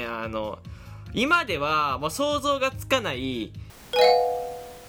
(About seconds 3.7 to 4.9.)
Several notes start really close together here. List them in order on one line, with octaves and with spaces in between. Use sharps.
B4 G#5 D#5 F5 F#5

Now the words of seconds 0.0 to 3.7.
あの、今ではもう想像がつかない